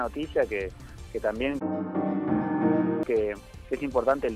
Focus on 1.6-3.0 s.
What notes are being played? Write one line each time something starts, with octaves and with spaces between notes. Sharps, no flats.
G2 F#3 C4 D#4 A4
D#3 G3 D4 F#4
D2 C3 D#3
A2 F#3 A#3 D#4